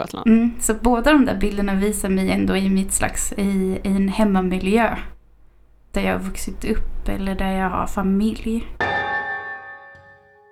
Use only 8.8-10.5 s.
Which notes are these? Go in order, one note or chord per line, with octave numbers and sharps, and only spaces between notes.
G#4 C#5 G5 A6